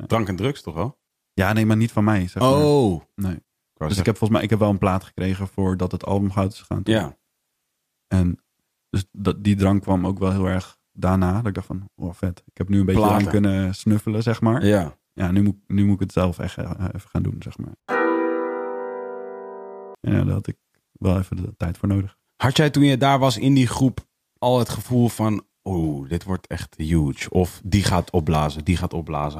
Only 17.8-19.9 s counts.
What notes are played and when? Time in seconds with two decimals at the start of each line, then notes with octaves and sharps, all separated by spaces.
17.88 G3 B3 E4 A#4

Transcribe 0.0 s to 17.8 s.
Nee. Drank en drugs toch wel? Ja, nee, maar niet van mij. Zeg maar. Oh. Nee. Dus ik heb volgens mij ik heb wel een plaat gekregen voordat het album goud is gegaan. Ja. En dus dat, die drank kwam ook wel heel erg daarna. Dat ik dacht van, oh vet. Ik heb nu een beetje Platen. aan kunnen snuffelen, zeg maar. Ja, Ja. nu, moet, nu moet ik het zelf echt eh, even gaan doen, zeg maar.